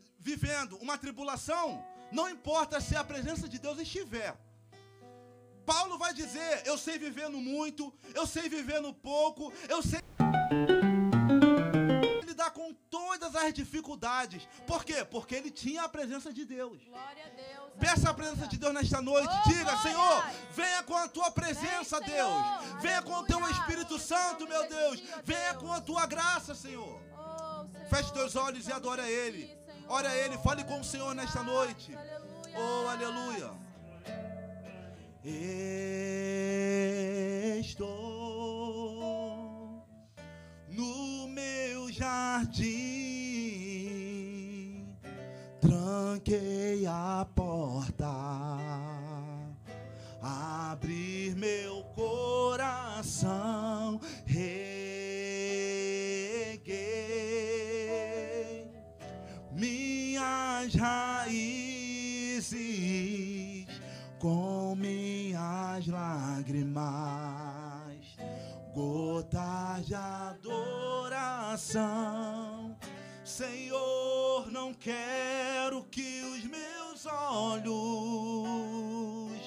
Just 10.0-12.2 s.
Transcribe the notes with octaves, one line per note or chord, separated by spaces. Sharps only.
D#2
F#5
D3
F#4
G3
A#2
C#4
D4
E3
D#3
C4
A#4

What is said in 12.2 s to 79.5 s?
lidar com todas as dificuldades. Por quê? Porque ele tinha a presença de Deus. Glória a Deus. Peça a presença de Deus nesta noite. Oh, Diga, glória! Senhor, venha com a tua presença, Vem, Deus. Senhor. Venha com o teu. Espírito Santo, meu Deus. Venha com a tua graça, Senhor. Oh, Senhor, Feche teus olhos e adore a Ele. Ore a Ele, fale com o Senhor nesta noite. Aleluia. Oh, aleluia. Estou no meu jardim, tranquei a porta, abrir meu coração, reguei minhas raízes com minhas lágrimas, gotas de adoração. Senhor, não quero que os meus olhos Oh,